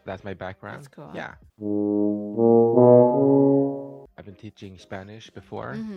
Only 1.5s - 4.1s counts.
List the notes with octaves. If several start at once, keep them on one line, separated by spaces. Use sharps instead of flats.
G#2
A#2
B2
C#3